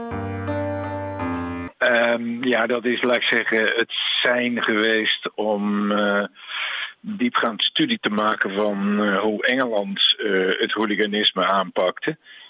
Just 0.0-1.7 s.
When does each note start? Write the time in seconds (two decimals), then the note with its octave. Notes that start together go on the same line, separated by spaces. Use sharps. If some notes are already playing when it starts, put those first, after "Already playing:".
Already playing: A#3
0.11 G2
0.47 D4
0.84 D4
1.19 F2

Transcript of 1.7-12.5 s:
Uh, ja, dat is, laat ik zeggen, het zijn geweest om uh, diepgaand studie te maken van uh, hoe Engeland het hooliganisme aanpakte.